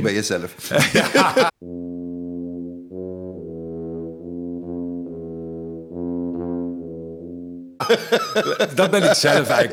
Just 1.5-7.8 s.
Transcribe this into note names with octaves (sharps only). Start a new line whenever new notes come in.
F2
F#2
E2
F2
F2
E2
F2
F2
E2
F2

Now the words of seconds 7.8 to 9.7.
Dat ben ik zelf eigenlijk.